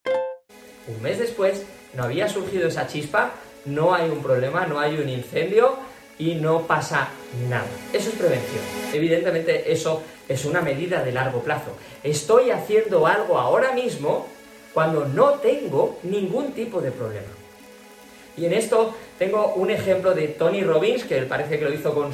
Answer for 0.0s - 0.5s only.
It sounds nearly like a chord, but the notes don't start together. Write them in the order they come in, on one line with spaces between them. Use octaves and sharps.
C5 F5 A5